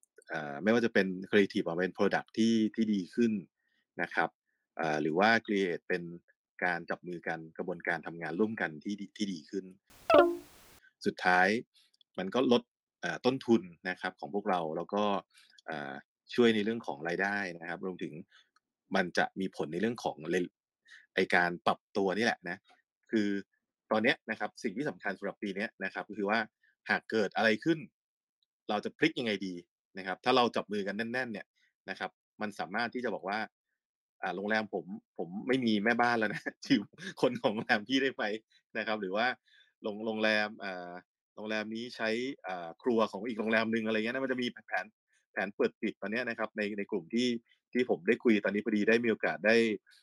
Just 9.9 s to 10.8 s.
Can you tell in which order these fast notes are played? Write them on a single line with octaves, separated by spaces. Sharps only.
E5 D4 F4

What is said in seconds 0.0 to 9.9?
ไม่ว่าจะเป็น creative ออกมาเป็น product ที่ที่ดีขึ้น นะครับ หรือว่า create เป็น การจับมือกันกระบวนการทำงานร่วมกันที่ที่ดีขึ้น